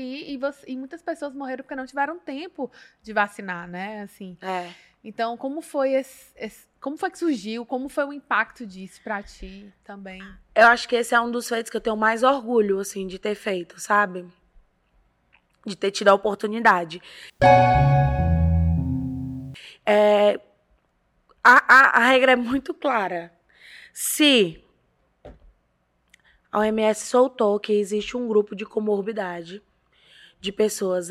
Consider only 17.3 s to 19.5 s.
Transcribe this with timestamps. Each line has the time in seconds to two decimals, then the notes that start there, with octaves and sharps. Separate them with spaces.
17.42 B2 C#5 F#5 G#5
17.74 C#2 C#3
18.18 E2 E3
18.78 C3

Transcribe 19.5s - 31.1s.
É, a, a, a regra é muito clara. Se a OMS soltou que existe um grupo de comorbidade de pessoas